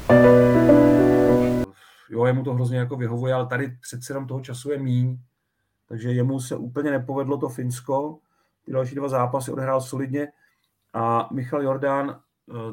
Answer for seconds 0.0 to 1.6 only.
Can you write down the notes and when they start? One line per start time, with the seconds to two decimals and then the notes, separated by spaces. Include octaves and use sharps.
0.09 B2 D5
0.24 B4
0.55 E4
0.69 D4
0.98 F#4
1.28 B2 B4